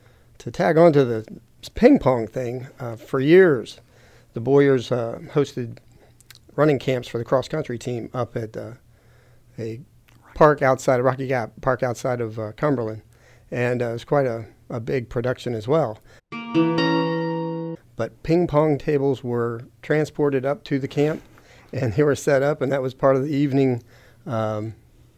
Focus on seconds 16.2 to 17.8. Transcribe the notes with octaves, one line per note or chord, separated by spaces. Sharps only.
A#3
E3
C#4 A#5